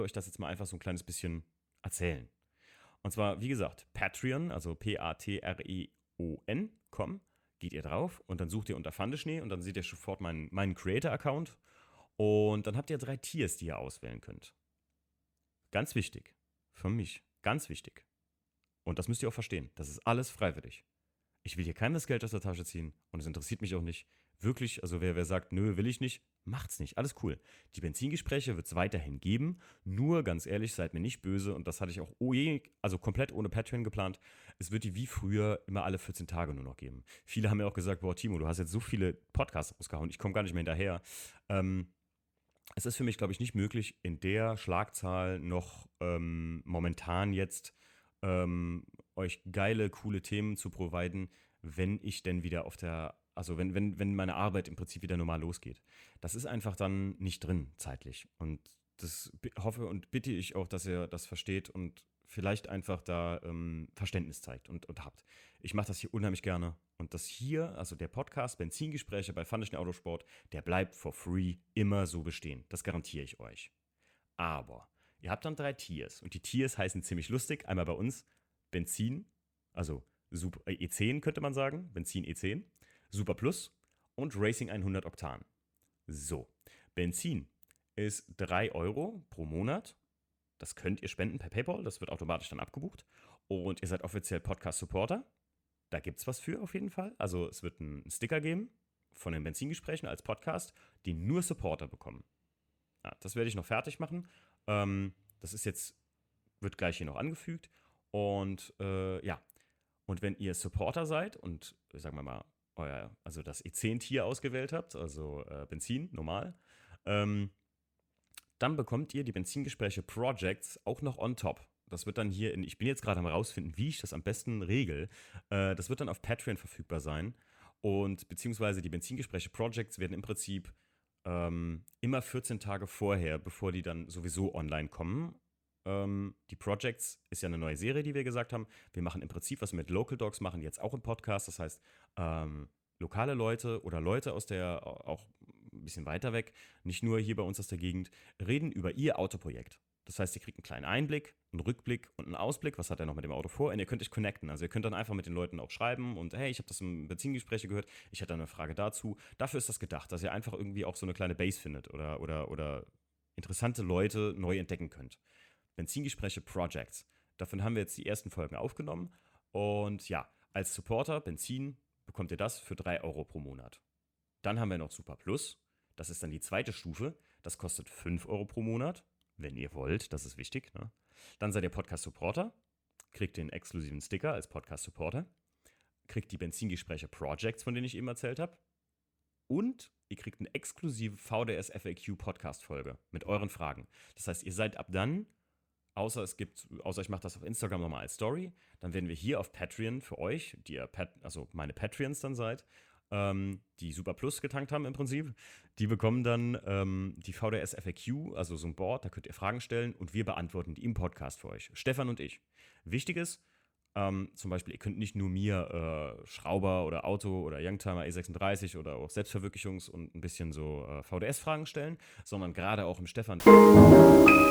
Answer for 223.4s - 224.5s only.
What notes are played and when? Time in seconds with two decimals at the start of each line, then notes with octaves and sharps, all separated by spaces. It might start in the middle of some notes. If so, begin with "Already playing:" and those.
223.46 G#3 D#4 A#4 C6 C7
223.74 G#1 E2
223.90 C#4 D#4 E4 G4
224.26 D#6 D#7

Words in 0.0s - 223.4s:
euch das jetzt mal einfach so ein kleines bisschen erzählen. Und zwar, wie gesagt, Patreon, also P-A-T-R-E-O-N.com, geht ihr drauf und dann sucht ihr unter Fandeschnee und dann seht ihr sofort meinen, meinen Creator-Account. Und dann habt ihr drei Tiers, die ihr auswählen könnt. Ganz wichtig. Für mich. Ganz wichtig. Und das müsst ihr auch verstehen. Das ist alles freiwillig. Ich will hier keinem das Geld aus der Tasche ziehen und es interessiert mich auch nicht. Wirklich, also wer, wer sagt, nö, will ich nicht, macht's nicht. Alles cool. Die Benzingespräche wird es weiterhin geben. Nur ganz ehrlich, seid mir nicht böse und das hatte ich auch oh je, also komplett ohne Patreon geplant. Es wird die wie früher immer alle 14 Tage nur noch geben. Viele haben mir auch gesagt, boah, Timo, du hast jetzt so viele Podcasts rausgehauen, ich komme gar nicht mehr hinterher. Ähm, es ist für mich, glaube ich, nicht möglich, in der Schlagzahl noch ähm, momentan jetzt ähm, euch geile, coole Themen zu providen, wenn ich denn wieder auf der, also wenn, wenn, wenn meine Arbeit im Prinzip wieder normal losgeht. Das ist einfach dann nicht drin zeitlich. Und das hoffe und bitte ich auch, dass ihr das versteht und vielleicht einfach da ähm, Verständnis zeigt und, und habt. Ich mache das hier unheimlich gerne. Und das hier, also der Podcast Benzingespräche bei Fandischen Autosport, der bleibt for free immer so bestehen. Das garantiere ich euch. Aber Ihr habt dann drei Tiers und die Tiers heißen ziemlich lustig. Einmal bei uns Benzin, also äh, E10 könnte man sagen, Benzin E10, Super Plus und Racing 100 Oktan. So, Benzin ist 3 Euro pro Monat. Das könnt ihr spenden per PayPal, das wird automatisch dann abgebucht. Und ihr seid offiziell Podcast-Supporter. Da gibt es was für auf jeden Fall. Also es wird einen Sticker geben von den Benzingesprächen als Podcast, die nur Supporter bekommen. Ja, das werde ich noch fertig machen ähm, das ist jetzt, wird gleich hier noch angefügt. Und äh, ja, und wenn ihr Supporter seid und sagen wir mal, euer, also das E10-Tier ausgewählt habt, also äh, Benzin, normal, ähm, dann bekommt ihr die Benzingespräche Projects auch noch on top. Das wird dann hier in, ich bin jetzt gerade am rausfinden, wie ich das am besten regel. Äh, das wird dann auf Patreon verfügbar sein. Und beziehungsweise die Benzingespräche Projects werden im Prinzip ähm, immer 14 Tage vorher, bevor die dann sowieso online kommen. Ähm, die Projects ist ja eine neue Serie, die wir gesagt haben. Wir machen im Prinzip, was wir mit Local Dogs machen, jetzt auch im Podcast. Das heißt, ähm, lokale Leute oder Leute aus der, auch ein bisschen weiter weg, nicht nur hier bei uns aus der Gegend, reden über ihr Autoprojekt. Das heißt, ihr kriegt einen kleinen Einblick, einen Rückblick und einen Ausblick, was hat er noch mit dem Auto vor. Und ihr könnt euch connecten. Also ihr könnt dann einfach mit den Leuten auch schreiben und hey, ich habe das im Benzingespräch gehört, ich hätte eine Frage dazu. Dafür ist das gedacht, dass ihr einfach irgendwie auch so eine kleine Base findet oder, oder, oder interessante Leute neu entdecken könnt. Benzingespräche Projects. Davon haben wir jetzt die ersten Folgen aufgenommen. Und ja, als Supporter Benzin bekommt ihr das für 3 Euro pro Monat. Dann haben wir noch Super Plus. Das ist dann die zweite Stufe. Das kostet 5 Euro pro Monat wenn ihr wollt, das ist wichtig. Ne? Dann seid ihr Podcast-Supporter, kriegt den exklusiven Sticker als Podcast-Supporter, kriegt die Benzingespräche Projects, von denen ich eben erzählt habe, und ihr kriegt eine exklusive VDS FAQ Podcast-Folge mit euren Fragen. Das heißt, ihr seid ab dann, außer es gibt, außer ich mache das auf Instagram nochmal als Story, dann werden wir hier auf Patreon für euch, die ihr, Pat, also meine Patreons dann seid, ähm, die Super Plus getankt haben im Prinzip, die bekommen dann ähm, die VDS FAQ, also so ein Board, da könnt ihr Fragen stellen und wir beantworten die im Podcast für euch. Stefan und ich. Wichtig ist, Ähm, zum Beispiel, ihr könnt nicht nur mir äh, Schrauber oder Auto oder Youngtimer E36 oder auch Selbstverwirklichungs- und ein bisschen so äh, VDS-Fragen stellen, sondern gerade auch im Stefan,